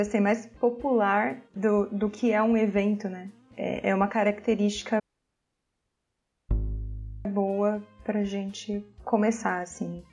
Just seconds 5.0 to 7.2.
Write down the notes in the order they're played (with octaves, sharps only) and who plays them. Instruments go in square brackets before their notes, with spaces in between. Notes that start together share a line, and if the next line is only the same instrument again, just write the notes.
[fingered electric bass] G#1